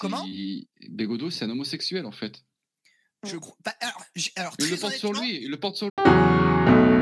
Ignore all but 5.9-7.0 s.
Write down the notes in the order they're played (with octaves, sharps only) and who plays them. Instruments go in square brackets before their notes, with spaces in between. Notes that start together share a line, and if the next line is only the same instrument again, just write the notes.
[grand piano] G4
E2 C#3 F#3 C#4 F#4
B1 B2 A3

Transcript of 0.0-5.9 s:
Comment il... Bégodo, c'est un homosexuel, en fait. Je crois. pas- alors, j'ai- alors Il très le porte sur honnêtement- lui, il le porte sur